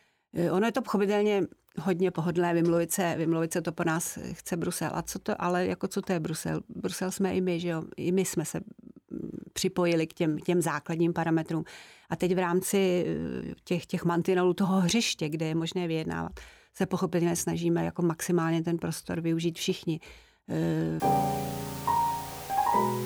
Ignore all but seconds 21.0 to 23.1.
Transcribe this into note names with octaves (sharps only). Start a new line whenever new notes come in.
E2 C#3 G3 B3 G5
A#5
G5
G#5
A#5
B2 G#3 B3 B5